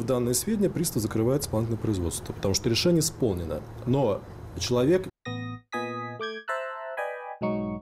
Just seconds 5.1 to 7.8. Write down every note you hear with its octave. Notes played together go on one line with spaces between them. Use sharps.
A1 B3 D#6 A#6
A#2 B3 D#5 G#5 D#6 B6
A3 D6 G6 G#6
C5 E5 A5 A#5 E6 F#6
B4 D5 D#5 G5 G#5 B5
B1 G#2 F#3 D#4 C#6